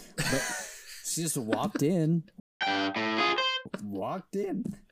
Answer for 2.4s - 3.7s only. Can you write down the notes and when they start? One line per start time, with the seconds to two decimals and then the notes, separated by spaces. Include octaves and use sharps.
2.62 G2 G5
2.96 A2
3.18 F4 G#4
3.38 C5